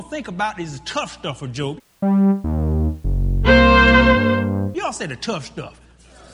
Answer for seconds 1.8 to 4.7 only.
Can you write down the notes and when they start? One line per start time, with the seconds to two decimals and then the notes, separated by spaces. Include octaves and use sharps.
2.02 G3
2.44 D#2
3.04 F#1
3.45 C2 A#3 C5
4.16 G2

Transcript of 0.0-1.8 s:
think about is the tough stuff of Job.